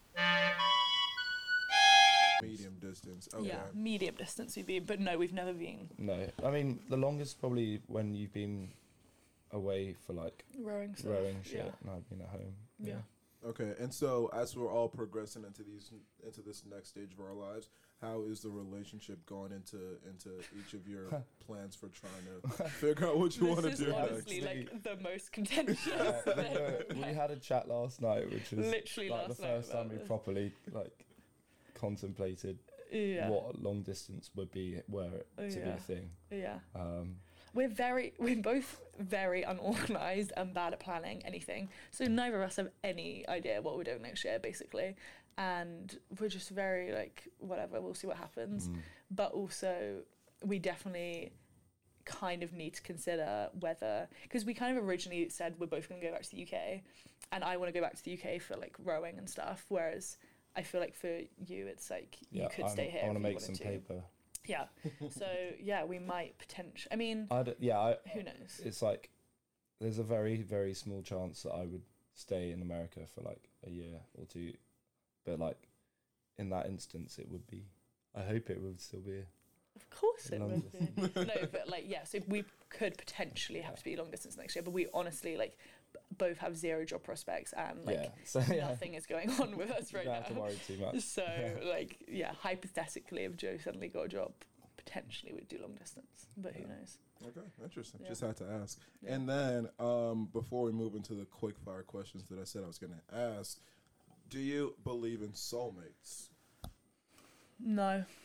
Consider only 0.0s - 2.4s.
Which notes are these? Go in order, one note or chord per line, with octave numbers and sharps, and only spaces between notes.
F3 D5
B5 C#6
F#6
F5 G5 G#5